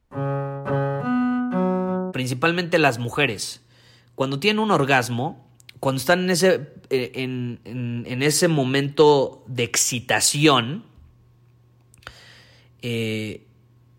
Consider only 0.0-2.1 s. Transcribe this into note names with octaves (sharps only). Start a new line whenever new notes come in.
C#3
C#3
B3
F#3